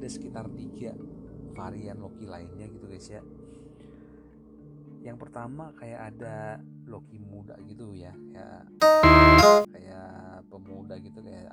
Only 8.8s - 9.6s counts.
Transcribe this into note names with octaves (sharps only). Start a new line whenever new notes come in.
D#4
D#2 E4 C6
G#3 F4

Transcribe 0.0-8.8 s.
ada sekitar tiga varian Loki lainnya gitu guys ya. Yang pertama kayak ada Loki muda gitu ya kayak